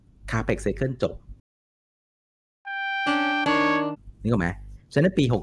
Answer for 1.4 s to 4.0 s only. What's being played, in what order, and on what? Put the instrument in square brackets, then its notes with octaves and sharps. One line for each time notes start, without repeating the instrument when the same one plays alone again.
[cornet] G5
[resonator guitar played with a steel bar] C#4 [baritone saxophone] D4
[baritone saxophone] D#3 [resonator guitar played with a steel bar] D4 [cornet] C#5